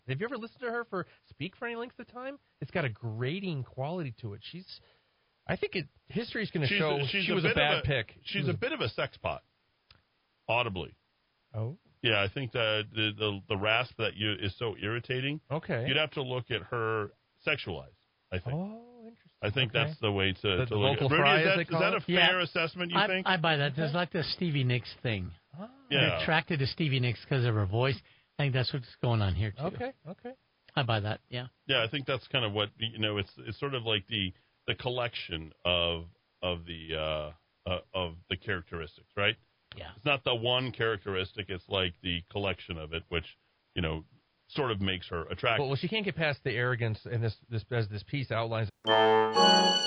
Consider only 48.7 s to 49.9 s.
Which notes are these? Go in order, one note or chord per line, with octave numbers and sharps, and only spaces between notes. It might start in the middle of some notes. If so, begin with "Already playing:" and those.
A2 A4 A#5 A6 G7
A1 F#3 G#3 A#4 G#5 C#6 F#6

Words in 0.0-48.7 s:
Have you ever listened to her for speak for any length of time? It's got a grating quality to it. She's, I think it history's going to show a, she was a, a bad a, pick. She She's was a bit of a sex pot, audibly. oh Yeah, I think that the the, the rasp that you is so irritating. okay. You'd have to look at her sexualized. I think. oh, interesting. I think Okay. that's the way to, The- to the look vocal at. Rudy, fry, is as that, they is call that a it? fair Yeah. assessment? You I, think? I buy that. There's like the Stevie Nicks thing. They're yeah. attracted to Stevie Nicks because of her voice. I think that's what's going on here too. Okay. Okay. I buy that. Yeah. yeah, I think that's kind of what you know. It's it's sort of like the the collection of of the uh, uh, of the characteristics, right? Yeah. It's not the one characteristic. It's like the collection of it, which you know sort of makes her attractive. Well, well, she can't get past the arrogance, and this this as this piece outlines,